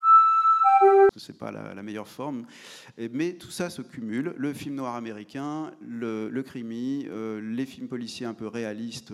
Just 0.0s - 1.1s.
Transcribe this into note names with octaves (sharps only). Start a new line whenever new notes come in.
E6
G5
G4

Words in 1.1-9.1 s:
que c'est pas la, meilleure forme. mais tout ça se cumule. Le film noir américain, le, le crimi, euh, les films policiers un peu réalistes